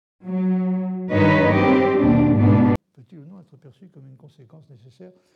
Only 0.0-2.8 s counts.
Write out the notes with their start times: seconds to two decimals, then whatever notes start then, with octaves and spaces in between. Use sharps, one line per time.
0.24 F#3
1.10 G2 D#3 B4 C#5 D#5
1.53 C4 G4
2.00 D#2 B2 D4
2.33 G#2 B2 B3 D4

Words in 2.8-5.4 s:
peut-il ou non être perçu comme une conséquence nécessaire